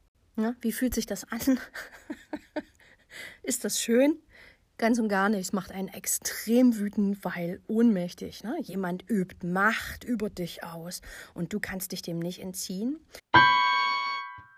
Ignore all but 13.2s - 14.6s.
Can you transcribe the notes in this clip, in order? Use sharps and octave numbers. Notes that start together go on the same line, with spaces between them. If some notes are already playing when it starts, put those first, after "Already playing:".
B5 C#6 G6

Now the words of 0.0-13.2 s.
Ja, wie fühlt sich das an? Ist das schön? Ganz und gar nicht. Es macht einen extrem wütend, weil ohnmächtig. Ne? Jemand übt Macht über dich aus und du kannst dich dem nicht entziehen.